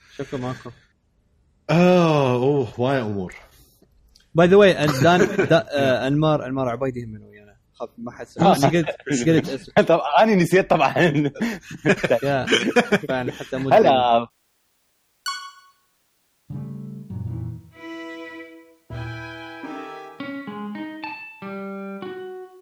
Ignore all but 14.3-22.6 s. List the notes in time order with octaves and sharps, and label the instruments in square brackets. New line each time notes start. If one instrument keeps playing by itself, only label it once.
[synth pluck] C#6 F#6
[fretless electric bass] C#3 G3 A3
G2 A#2 F#3
F2 A#2 D#3 E3
[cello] E4 B4
[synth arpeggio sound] D#2 A#2 [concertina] E4 [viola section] B4 G5 G#5
[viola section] D#3 A4 E5 [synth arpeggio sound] C#4 D#4 [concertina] G4 G#5
[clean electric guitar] C#4
G#3
D#4
A5
G3
F#4